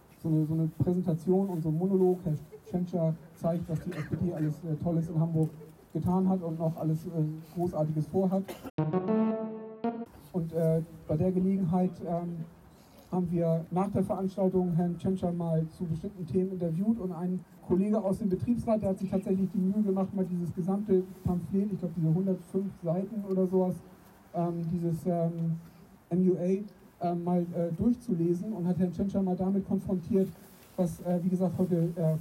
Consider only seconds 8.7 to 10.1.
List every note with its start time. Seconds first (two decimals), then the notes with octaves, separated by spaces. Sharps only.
8.78 D#3
8.93 F#3
9.08 A3
9.84 A#3